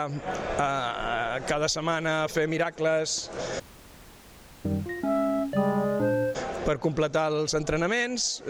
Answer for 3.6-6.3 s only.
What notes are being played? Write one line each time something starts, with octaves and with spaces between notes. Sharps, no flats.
F#2 D#3 G3
F4 A#6
G#3 C#4 E5
C#3 G3 G#3 D5 D#6
A#2 D4 C5